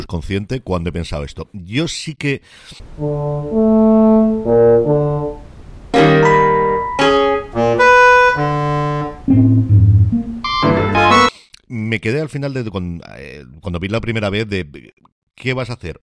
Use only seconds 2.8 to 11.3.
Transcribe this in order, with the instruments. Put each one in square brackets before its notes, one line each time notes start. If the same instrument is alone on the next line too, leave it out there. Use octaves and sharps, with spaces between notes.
[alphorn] D3
A3
A#2
D3
[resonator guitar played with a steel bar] D#3 G3 A#3 [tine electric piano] C#4
[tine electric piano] A#5 B5
[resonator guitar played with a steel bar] C#4 G#4
[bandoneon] A#2
B4
D3
[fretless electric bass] A2 C4 C#4
F2 G#2
A#3
[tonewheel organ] C6 D6
[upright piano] G2 A#2 E3 [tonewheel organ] D3
[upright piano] G2 [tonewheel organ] A4
[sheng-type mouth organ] F4 [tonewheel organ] A4 D#5 G#5
[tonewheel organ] A#3 B3 B4 [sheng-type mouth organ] C#6 E6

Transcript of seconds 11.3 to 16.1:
me quedé al final de eh, cuando vi la primera vez de ¿Qué vas a hacer?